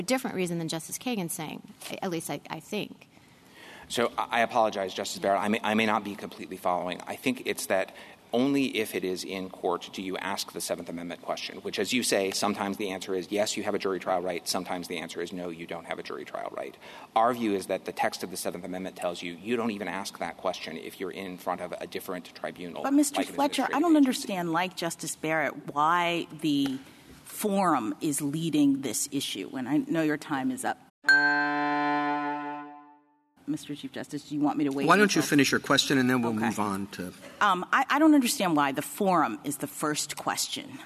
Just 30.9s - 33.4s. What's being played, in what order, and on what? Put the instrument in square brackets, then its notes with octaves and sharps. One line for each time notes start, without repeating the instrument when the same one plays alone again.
[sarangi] D3 [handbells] G6